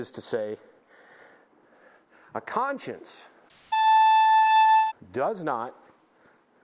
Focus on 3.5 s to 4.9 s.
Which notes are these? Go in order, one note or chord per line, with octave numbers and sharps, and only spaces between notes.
A5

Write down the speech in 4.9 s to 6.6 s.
does not